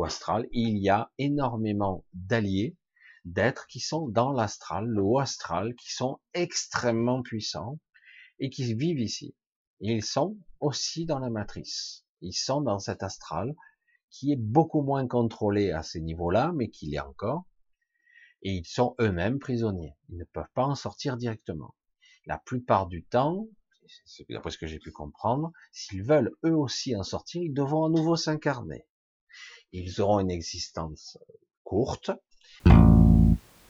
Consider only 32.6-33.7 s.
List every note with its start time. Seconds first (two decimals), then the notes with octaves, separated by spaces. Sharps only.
32.66 A1 F2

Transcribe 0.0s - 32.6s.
astral. il y a énormément d'alliés, d'êtres qui sont dans l'astral, le haut astral, qui sont extrêmement puissants et qui vivent ici. Et ils sont aussi dans la matrice. Ils sont dans cet astral qui est beaucoup moins contrôlé à ces niveaux-là, mais qui l'est encore. Et ils sont eux-mêmes prisonniers. Ils ne peuvent pas en sortir directement. La plupart du temps, d'après ce que j'ai pu comprendre, s'ils veulent eux aussi en sortir, ils devront à nouveau s'incarner. Ils auront une existence courte,